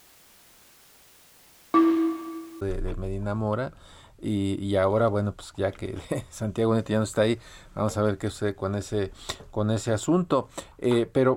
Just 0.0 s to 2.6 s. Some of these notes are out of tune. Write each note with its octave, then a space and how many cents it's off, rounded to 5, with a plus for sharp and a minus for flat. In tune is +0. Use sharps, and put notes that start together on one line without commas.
E4 -5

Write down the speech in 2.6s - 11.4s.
de, de Medina Mora. Y, y, ahora bueno pues ya que Santiago Neto ya no está ahí vamos a ver qué sucede con ese con ese asunto eh, pero